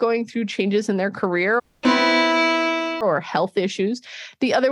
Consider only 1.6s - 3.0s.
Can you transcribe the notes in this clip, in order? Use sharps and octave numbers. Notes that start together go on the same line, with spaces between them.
B3 C4 E4